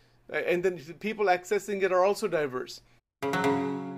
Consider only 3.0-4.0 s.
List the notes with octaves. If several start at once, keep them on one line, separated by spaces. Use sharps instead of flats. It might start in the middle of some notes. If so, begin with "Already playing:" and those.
C#3
F#3
C#3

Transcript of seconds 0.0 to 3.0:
And then people accessing it are also diverse.